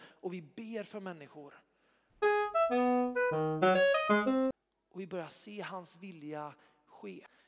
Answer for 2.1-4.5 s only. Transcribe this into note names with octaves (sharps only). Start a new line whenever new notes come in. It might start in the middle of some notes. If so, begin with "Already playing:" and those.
G#4
E5
B3
B4
D#3
F#3
C#5
D#5
G#3
C4